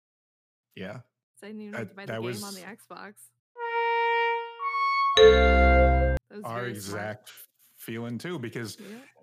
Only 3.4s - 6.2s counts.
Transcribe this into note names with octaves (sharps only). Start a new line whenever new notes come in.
A#4
C#6
C2 A4 C5 F5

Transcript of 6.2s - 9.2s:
That was our smart. exact feeling too, because Yeah.